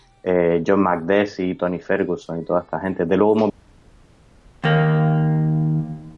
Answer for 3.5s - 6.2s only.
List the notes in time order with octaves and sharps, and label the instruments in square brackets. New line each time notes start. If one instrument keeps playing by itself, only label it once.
[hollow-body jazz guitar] D#2 A#3